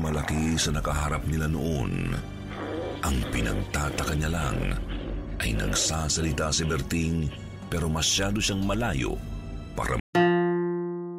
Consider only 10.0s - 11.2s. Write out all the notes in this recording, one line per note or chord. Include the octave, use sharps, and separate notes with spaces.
F3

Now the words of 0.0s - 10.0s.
malaki sa nakaharap nila noon. Ang pinagtataka niya lang ay nagsasalita si Berting pero masyado siyang malayo para